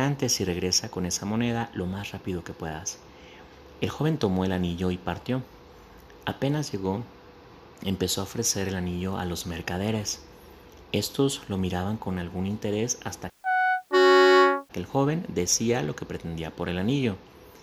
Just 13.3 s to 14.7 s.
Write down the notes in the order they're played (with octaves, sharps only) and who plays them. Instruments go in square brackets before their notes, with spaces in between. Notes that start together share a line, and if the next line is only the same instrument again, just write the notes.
[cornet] F#5
[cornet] C#4 [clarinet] F#4